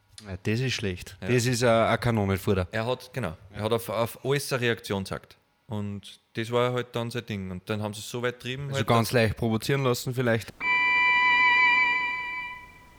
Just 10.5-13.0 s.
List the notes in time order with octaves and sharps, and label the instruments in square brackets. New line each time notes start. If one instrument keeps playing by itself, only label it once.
[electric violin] B5 D7